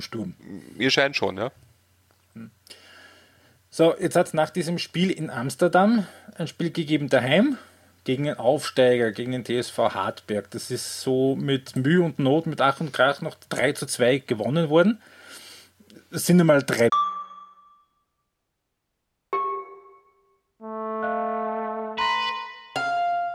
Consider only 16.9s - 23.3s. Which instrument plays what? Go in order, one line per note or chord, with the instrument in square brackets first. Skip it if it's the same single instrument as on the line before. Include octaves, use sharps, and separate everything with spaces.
[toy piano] D6
G4
[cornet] A3
[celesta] D#5 F5 F#6
[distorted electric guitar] B4 [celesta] A#5 C6 A#6
[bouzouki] F5